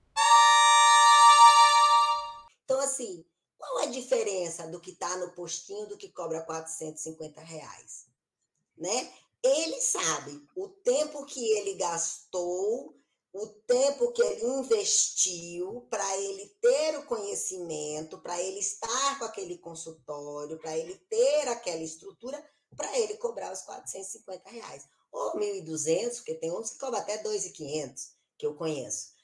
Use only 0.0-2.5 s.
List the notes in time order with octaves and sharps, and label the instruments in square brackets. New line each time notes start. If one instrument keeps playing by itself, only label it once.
[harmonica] D5 A#5